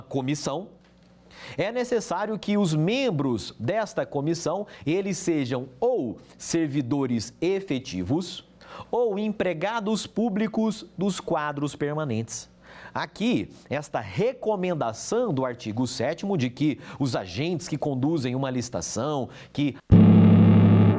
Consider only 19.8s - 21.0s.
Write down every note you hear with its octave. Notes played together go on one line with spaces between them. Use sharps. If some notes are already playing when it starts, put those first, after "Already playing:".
G#2 F3 G#3 A3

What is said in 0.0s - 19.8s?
comissão, é necessário que os membros desta comissão, eles sejam ou servidores efetivos ou empregados públicos dos quadros permanentes. Aqui esta recomendação do artigo 7 de que os agentes que conduzem uma licitação, que